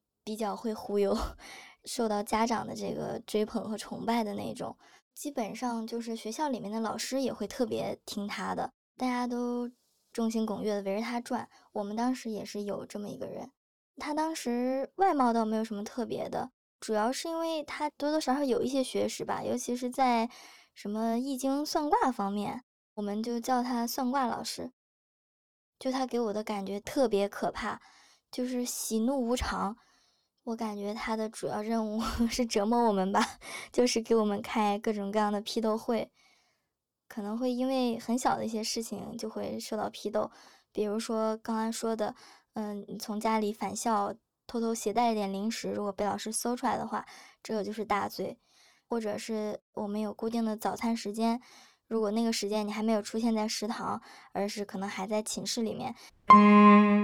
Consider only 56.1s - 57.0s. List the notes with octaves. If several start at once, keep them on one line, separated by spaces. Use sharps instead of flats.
G#3 C6